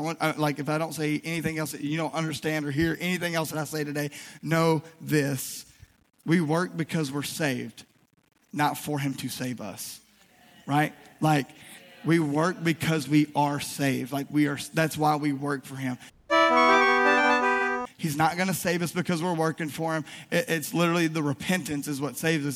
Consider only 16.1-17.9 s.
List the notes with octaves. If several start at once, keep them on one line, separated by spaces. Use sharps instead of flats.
E4 D5
B3
C#6
G4 D6
C#6
B3
D4 A5
G5
B3
A5
G4 B4
B3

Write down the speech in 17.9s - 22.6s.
He's not going to save us because we're working for him. It, it's literally the repentance is what saves us.